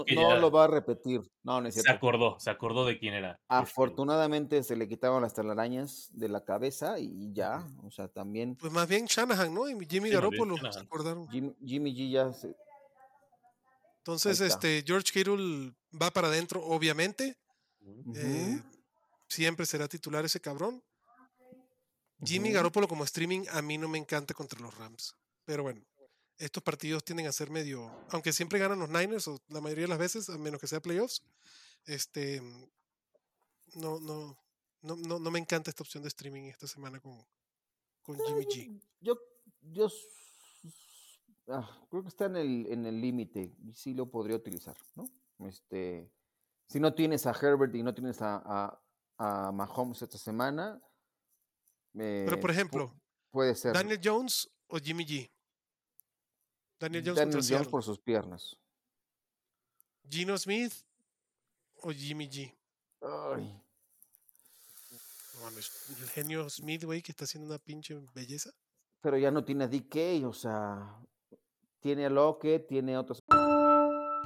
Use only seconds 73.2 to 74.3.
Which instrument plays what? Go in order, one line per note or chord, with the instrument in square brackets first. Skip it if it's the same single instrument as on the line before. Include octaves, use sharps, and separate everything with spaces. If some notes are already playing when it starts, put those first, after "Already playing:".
[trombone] D4 [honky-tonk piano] E6